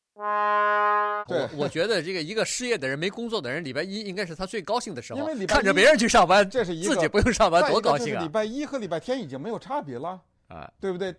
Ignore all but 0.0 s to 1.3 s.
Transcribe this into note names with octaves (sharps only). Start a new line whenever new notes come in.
G#3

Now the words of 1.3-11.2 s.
我我觉得这个一个失业的人、没工作的人，礼拜一应该是他最高兴的时候，因为礼拜一看着别人去上班，这是一个自己不用上班多高兴啊！礼拜一和礼拜天已经没有差别了啊，对不对？